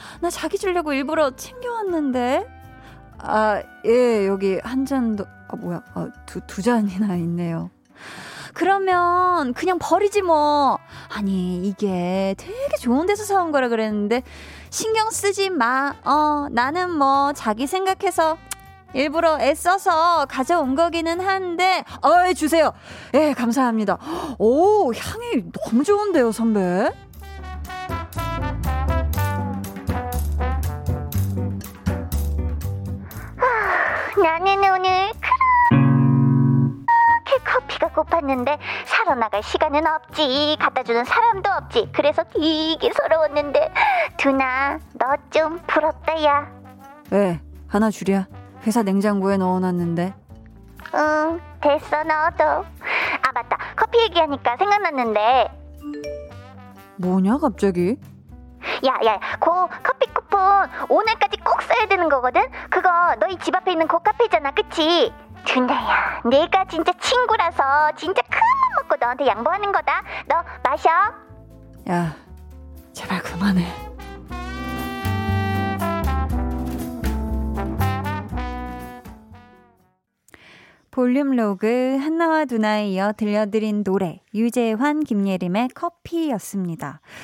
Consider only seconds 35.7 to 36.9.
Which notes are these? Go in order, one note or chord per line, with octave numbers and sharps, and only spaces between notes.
A#2 C#3